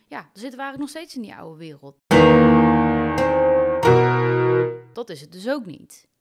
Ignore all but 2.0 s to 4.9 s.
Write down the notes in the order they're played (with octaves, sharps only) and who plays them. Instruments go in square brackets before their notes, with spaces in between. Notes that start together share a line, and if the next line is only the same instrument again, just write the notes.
[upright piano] E2 D#3 [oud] A#3 E4 B4
[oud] C4
[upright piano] B2 A#4 A#5 [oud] E3 F#4